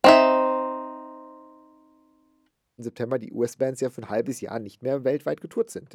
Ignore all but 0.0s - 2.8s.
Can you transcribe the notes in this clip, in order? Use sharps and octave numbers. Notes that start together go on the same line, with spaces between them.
C4 D#4 E5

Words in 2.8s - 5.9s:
September die US-Bands ja für ein halbes Jahr nicht mehr weltweit getourt sind.